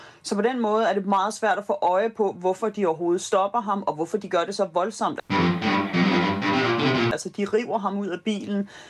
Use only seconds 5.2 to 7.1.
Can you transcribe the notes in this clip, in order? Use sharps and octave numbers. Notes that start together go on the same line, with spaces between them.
G2
F2
A2
G2
F2
G2
F2
G2
G2
C3
A#2
D3
C3
A#2